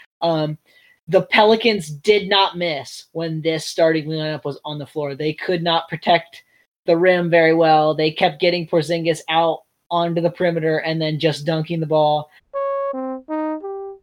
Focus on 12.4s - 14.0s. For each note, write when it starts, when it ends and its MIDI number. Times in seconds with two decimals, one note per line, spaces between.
12.54 12.89 73
12.94 13.15 60
13.29 13.55 63
13.62 13.93 67